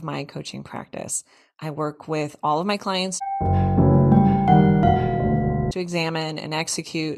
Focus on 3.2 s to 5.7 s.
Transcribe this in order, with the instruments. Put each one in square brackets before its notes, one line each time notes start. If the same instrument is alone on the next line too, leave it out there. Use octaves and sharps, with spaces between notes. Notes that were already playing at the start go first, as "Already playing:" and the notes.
Already playing: [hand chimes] G5
[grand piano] F#1
F#2 C#3 E3 A3
[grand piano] G2 [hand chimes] G5
[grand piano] D#3 G3 [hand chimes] F#5
[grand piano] E1 [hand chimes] F5
[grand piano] D2 D3